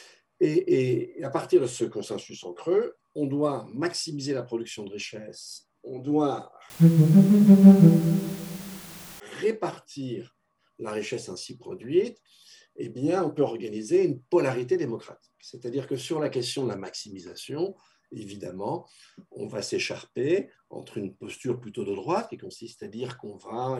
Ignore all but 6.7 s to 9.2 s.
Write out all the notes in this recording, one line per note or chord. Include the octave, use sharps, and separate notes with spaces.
E3
D#3
G3
G#3
G3
G3
E3